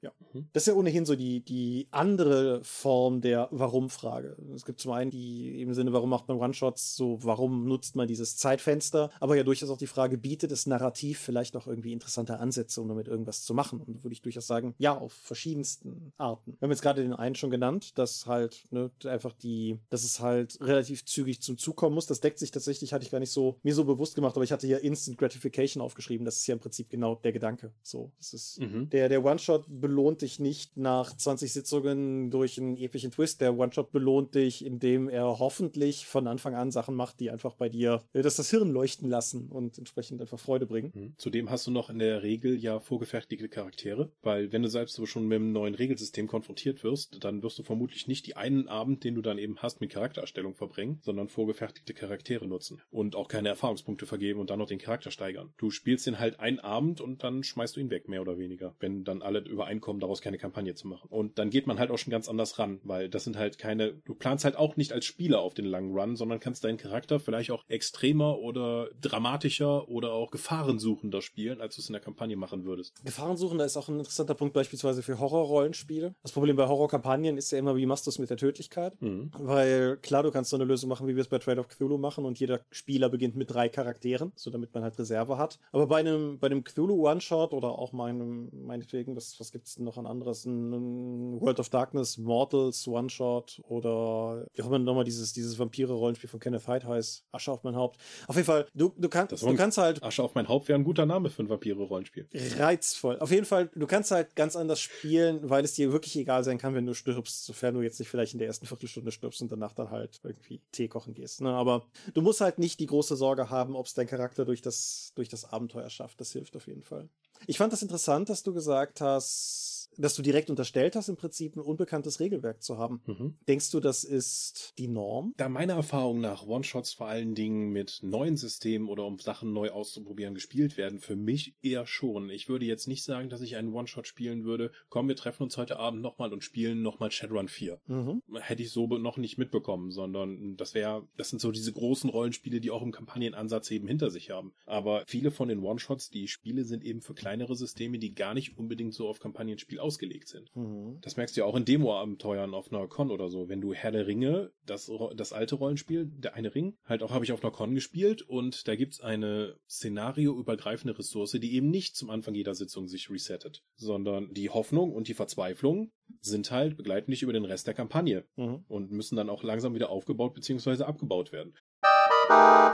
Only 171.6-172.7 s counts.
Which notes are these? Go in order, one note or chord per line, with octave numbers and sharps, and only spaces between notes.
D5 D#5 G5 E6
A#4 D5 D#5 A#5 B5
A3 D#4 G4 G#4 A#4 B4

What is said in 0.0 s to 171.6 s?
Ja. Mhm. Das ist ja ohnehin so die, die andere Form der Warum-Frage. Es gibt zum einen die im Sinne, warum macht man One-Shots, so warum nutzt man dieses Zeitfenster, aber ja durchaus auch die Frage, bietet es narrativ vielleicht auch irgendwie interessante Ansätze, um damit irgendwas zu machen? Und würde ich durchaus sagen, ja, auf verschiedensten Arten. Wir haben jetzt gerade den einen schon genannt, dass halt ne, einfach die, dass es halt relativ zügig zum Zug kommen muss. Das deckt sich tatsächlich, hatte ich gar nicht so mir so bewusst gemacht, aber ich hatte hier Instant Gratification aufgeschrieben. Das ist ja im Prinzip genau der Gedanke. So, das ist mhm. der der One-Shot belohnt dich nicht nach 20 Sitzungen durch einen epischen Twist. Der One-Shot belohnt dich, indem er hoffentlich von Anfang an Sachen macht, die einfach bei dir äh, das das Hirn leuchten lassen und entsprechend einfach Freude bringen. Mhm. Zudem hast du noch in der Regel ja vorgefertigte Charaktere, weil wenn du selbst so schon mit einem neuen Regelsystem konfrontiert wirst, dann wirst du vermutlich nicht die einen Abend, den du dann eben hast, mit Charaktererstellung verbringen, sondern vorgefertigte Charaktere nutzen und auch keine Erfahrungspunkte vergeben und dann noch den Charakter steigern. Du spielst den halt einen Abend und dann schmeißt du ihn weg, mehr oder weniger, wenn dann alle übereinkommen, daraus keine Kampagne zu machen. Und dann geht man halt auch schon ganz anders ran, weil das sind halt keine, du planst halt auch nicht als Spieler auf den langen Run, sondern kannst deinen Charakter vielleicht auch extremer oder dramatischer oder auch gefahrensuchender spielen, als du es in der Kampagne machen würdest. Gefahrensuchender ist auch ein interessanter Punkt beispielsweise für Horrorrollenspiele. Das Problem bei Horrorkampagnen ist ja immer, wie machst du es mit der Tödlichkeit? Mhm. Weil klar, du kannst so eine Lösung machen, wie wir es bei Trade of Cthulhu machen und jeder Spieler beginnt mit drei Charakteren, so damit man halt Reserve hat. Aber bei einem, bei einem Cthulhu One-Shot oder auch meinem, meinetwegen, was, was gibt's denn noch an anderes? Ein World of Darkness, Mortals One-Shot oder wie auch immer nochmal dieses, dieses Vampire-Rollenspiel von Kenneth Hyde heißt. Asche auf mein Haupt. Auf jeden Fall, du, du kannst, du kannst halt. Asche auf mein Haupt wäre ein guter Name für ein Vampire-Rollenspiel. Reizvoll. Auf jeden Fall, du kannst halt ganz anders spielen, weil es dir wirklich egal sein kann, wenn du stirbst, sofern du jetzt nicht vielleicht in der ersten Viertelstunde stirbst und danach dann halt irgendwie Tee kochen gehst. Ne? Aber du musst halt nicht die große Sorge haben, ob es dein Charakter durch das, durch das Abenteuer schafft. Das hilft auf jeden Fall. Ich fand das interessant, dass du gesagt hast, dass du direkt unterstellt hast, im Prinzip ein unbekanntes Regelwerk zu haben. Mhm. Denkst du, das ist die Norm? Da meiner Erfahrung nach One-Shots vor allen Dingen mit neuen Systemen oder um Sachen neu auszuprobieren gespielt werden, für mich eher schon. Ich würde jetzt nicht sagen, dass ich einen One-Shot spielen würde. Komm, wir treffen uns heute Abend nochmal und spielen nochmal Shadowrun 4. Mhm. Hätte ich so noch nicht mitbekommen, sondern das wäre, das sind so diese großen Rollenspiele, die auch im Kampagnenansatz eben hinter sich haben. Aber viele von den One-Shots, die Spiele sind eben für kleinere Systeme, die gar nicht unbedingt so auf Kampagnenspiel ausgelegt sind. Mhm. Das merkst du ja auch in Demo-Abenteuern auf einer Con oder so. Wenn du Herr der Ringe, das, das alte Rollenspiel, der eine Ring, halt auch habe ich auf einer Con gespielt und da gibt's eine szenarioübergreifende Ressource, die eben nicht zum Anfang jeder Sitzung sich resettet, sondern die Hoffnung und die Verzweiflung sind halt, begleiten dich über den Rest der Kampagne mhm. und müssen dann auch langsam wieder aufgebaut bzw. abgebaut werden.